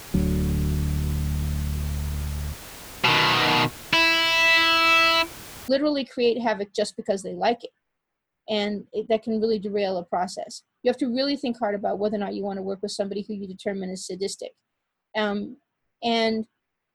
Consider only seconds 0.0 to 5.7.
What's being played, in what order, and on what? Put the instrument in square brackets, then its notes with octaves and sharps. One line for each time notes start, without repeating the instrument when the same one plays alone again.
[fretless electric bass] D1 D2 D3 F#3
[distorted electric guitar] B2 D#3
E4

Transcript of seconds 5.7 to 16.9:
literally create havoc just because they like it. And it, that can really derail a process. You have to really think hard about whether or not you want to work with somebody who you determine is sadistic. Um, and,